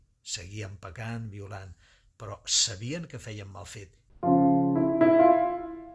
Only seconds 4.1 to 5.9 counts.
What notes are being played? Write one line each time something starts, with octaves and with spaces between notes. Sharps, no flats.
C#3 F3 F4
E4
E4
F4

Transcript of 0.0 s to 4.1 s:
seguien pecant, violant, però sabien que feien mal fet.